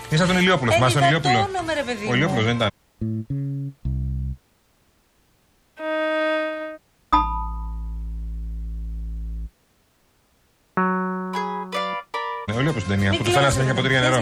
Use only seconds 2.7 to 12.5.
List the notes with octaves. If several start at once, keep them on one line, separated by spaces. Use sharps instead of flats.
A2
C#3
C2
D#4
A1 A5 B5 D#6
F#3
G#4 G#5 B5
B4 D5 F5
A#4 D5 B5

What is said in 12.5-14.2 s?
Ο Ηλιόπουλος στην ταινία. Μην Που του φέρανε κλαις, συνέχεια ρε, ποτήρια πιες νερό.